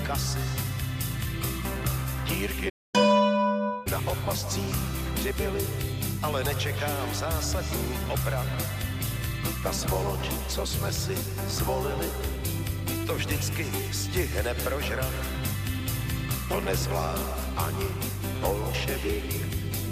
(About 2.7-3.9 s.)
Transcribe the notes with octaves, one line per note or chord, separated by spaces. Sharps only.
G#3 B4 D5